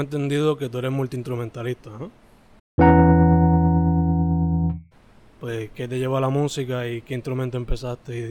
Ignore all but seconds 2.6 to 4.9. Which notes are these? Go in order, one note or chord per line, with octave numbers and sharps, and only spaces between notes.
E2 E3 C#4 F#5 A#5